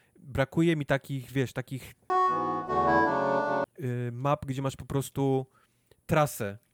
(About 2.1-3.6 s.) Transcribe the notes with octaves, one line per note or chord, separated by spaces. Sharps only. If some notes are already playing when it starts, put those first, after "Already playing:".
Already playing: F#4
G#2 E3 B3
E2 D3 A3 F#4
E4
C#3 F#3 A3 D4
C#3 F#3 A3